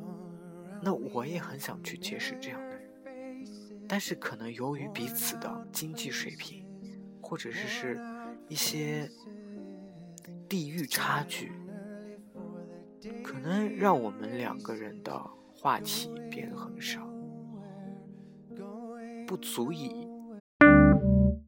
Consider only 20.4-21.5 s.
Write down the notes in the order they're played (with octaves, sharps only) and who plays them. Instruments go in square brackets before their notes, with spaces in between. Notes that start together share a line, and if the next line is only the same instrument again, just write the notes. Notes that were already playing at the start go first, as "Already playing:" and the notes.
[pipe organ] D2 D3 G3 C4 [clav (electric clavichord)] D4
[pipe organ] D2 C3 G3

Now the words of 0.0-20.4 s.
那我也很想去结识这样的人，但是可能由于彼此的经济水平，或者是是一些地域差距，可能让我们两个人的话题变得很少，不足以。